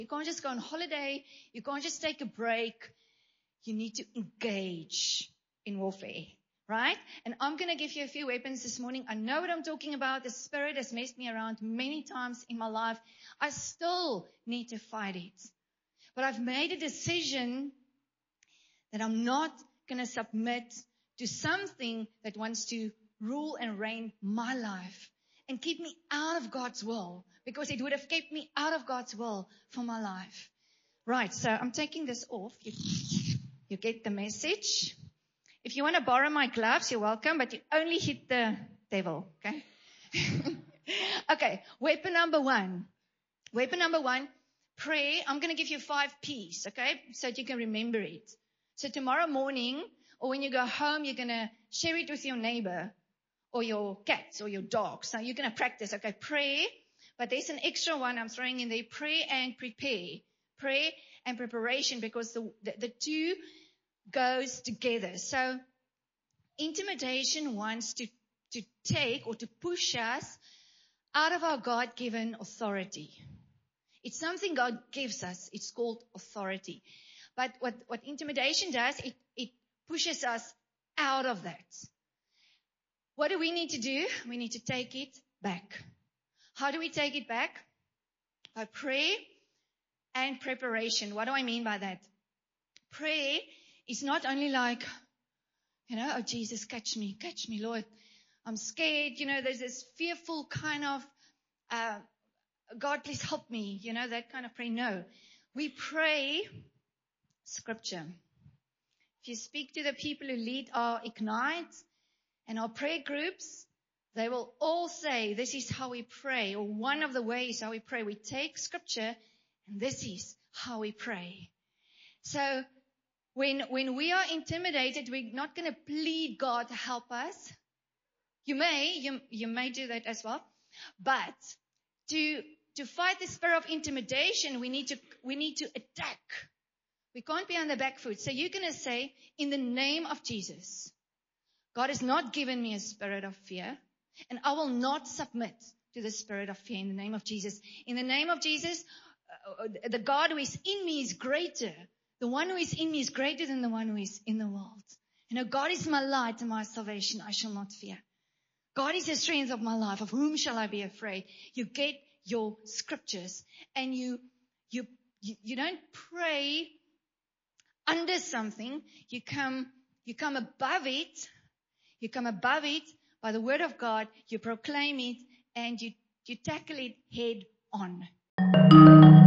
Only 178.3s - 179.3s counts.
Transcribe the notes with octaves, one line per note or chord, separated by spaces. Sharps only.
F#3
D#3
D#4
D#3
F#3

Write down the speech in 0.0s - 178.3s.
You can't just go on holiday. You can't just take a break. You need to engage in warfare. Right? And I'm going to give you a few weapons this morning. I know what I'm talking about. The spirit has messed me around many times in my life. I still need to fight it. But I've made a decision that I'm not going to submit to something that wants to rule and reign my life and keep me out of God's will because it would have kept me out of God's will for my life. Right. So I'm taking this off. You, you get the message. If you want to borrow my gloves, you're welcome, but you only hit the devil. Okay. okay. Weapon number one. Weapon number one pray, I'm going to give you five P's, okay? So that you can remember it. So tomorrow morning or when you go home, you're going to share it with your neighbor or your cats or your dogs. So you're going to practice, okay? Pray, but there's an extra one I'm throwing in there. Pray and prepare. Pray and preparation because the, the, the two goes together. So intimidation wants to, to take or to push us out of our God-given authority. It's something God gives us. It's called authority. But what, what intimidation does, it, it pushes us out of that. What do we need to do? We need to take it back. How do we take it back? By prayer and preparation. What do I mean by that? Prayer is not only like, you know, oh Jesus, catch me, catch me, Lord. I'm scared. You know, there's this fearful kind of uh, God, please help me. You know, that kind of pray. No. We pray scripture. If you speak to the people who lead our Ignite and our prayer groups, they will all say this is how we pray or one of the ways how we pray. We take scripture and this is how we pray. So when, when we are intimidated, we're not going to plead God to help us. You may, you, you may do that as well, but to to fight the spirit of intimidation, we need to, we need to attack. We can't be on the back foot. So you're going to say, in the name of Jesus, God has not given me a spirit of fear and I will not submit to the spirit of fear in the name of Jesus. In the name of Jesus, uh, the God who is in me is greater. The one who is in me is greater than the one who is in the world. You know, God is my light and my salvation. I shall not fear. God is the strength of my life. Of whom shall I be afraid? You get your scriptures and you, you, you, you don't pray under something. You come, you come above it. You come above it by the word of God. You proclaim it and you, you tackle it head on.